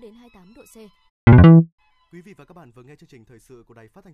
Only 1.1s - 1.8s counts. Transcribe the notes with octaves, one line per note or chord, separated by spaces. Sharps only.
A#2
B2
F2
E3